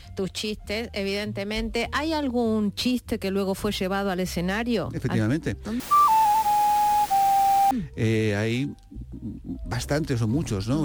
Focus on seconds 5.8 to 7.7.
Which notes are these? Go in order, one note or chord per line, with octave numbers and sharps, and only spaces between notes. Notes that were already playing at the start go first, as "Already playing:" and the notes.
D6
A5
G#5
A5
G#5
G5